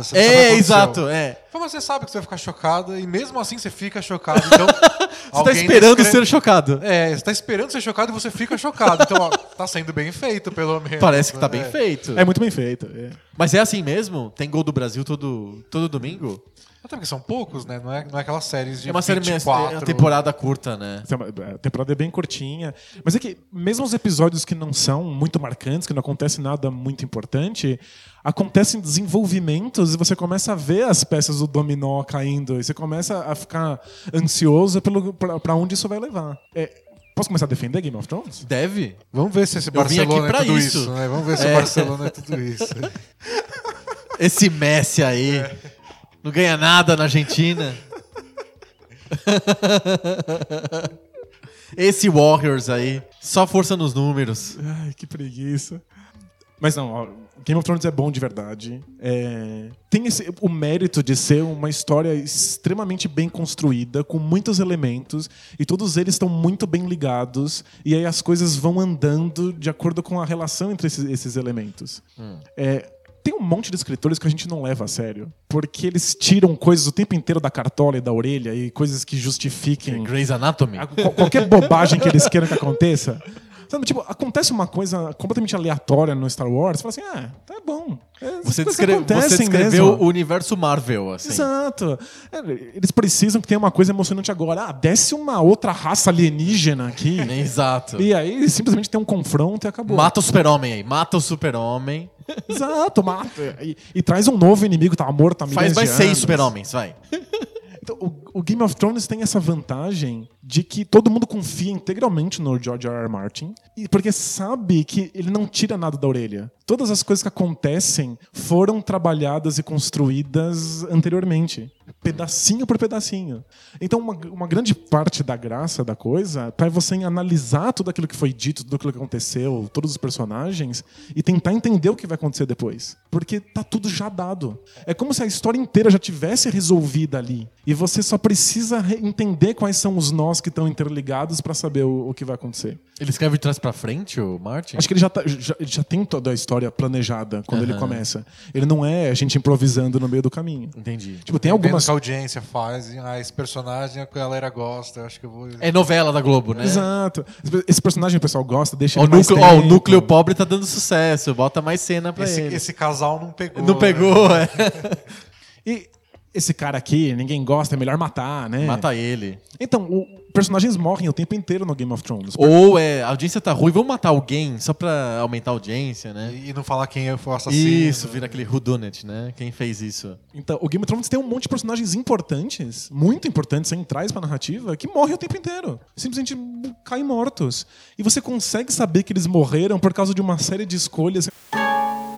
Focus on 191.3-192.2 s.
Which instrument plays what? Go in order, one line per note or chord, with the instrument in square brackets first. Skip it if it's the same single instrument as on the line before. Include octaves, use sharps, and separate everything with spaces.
[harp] C#3 A3 G#4 [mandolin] C#5 D5 A5